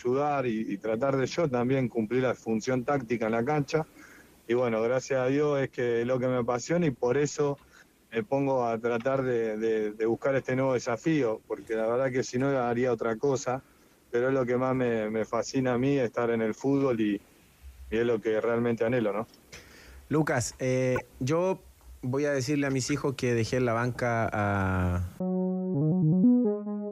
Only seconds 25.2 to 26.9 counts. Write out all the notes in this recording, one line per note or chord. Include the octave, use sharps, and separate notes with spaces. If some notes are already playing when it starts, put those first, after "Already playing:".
Already playing: F#3
C#3
D#3
F#3
D#3
F#3
B3
G#3
G#3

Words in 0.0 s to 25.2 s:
ayudar y tratar de yo también cumplir la función táctica en la cancha. Y bueno, gracias a Dios es que es lo que me apasiona y por eso me pongo a tratar de, de- de buscar este nuevo desafío, porque la verdad que si no haría otra cosa, pero es lo que más me, me fascina a mí, estar en el fútbol y, y es lo que realmente anhelo, ¿no? Lucas, eh, yo voy a decirle a mis hijos que dejé en la banca a,